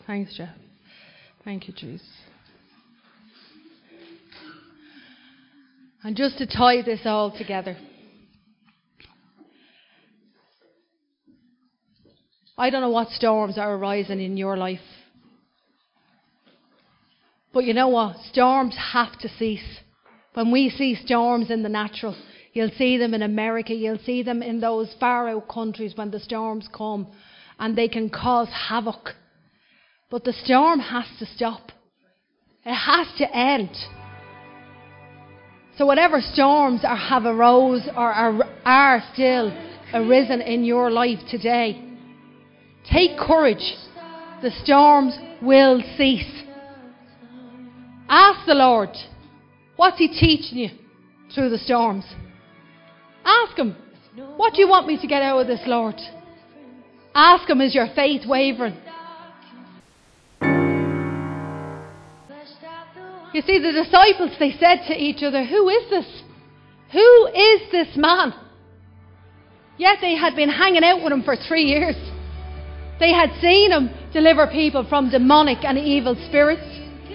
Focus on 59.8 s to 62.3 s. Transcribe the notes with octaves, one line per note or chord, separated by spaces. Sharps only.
G2 D#3 C#4 F4 A6 C#7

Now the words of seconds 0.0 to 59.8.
Thanks, Jeff. Thank you, Jesus. And just to tie this all together, I don't know what storms are arising in your life. But you know what? Storms have to cease. When we see storms in the natural, you'll see them in America, you'll see them in those far out countries when the storms come and they can cause havoc. But the storm has to stop. It has to end. So whatever storms are, have arose or are, are still arisen in your life today, take courage. The storms will cease. Ask the Lord, what's He teaching you through the storms? Ask Him, what do you want me to get out of this, Lord? Ask Him, is your faith wavering?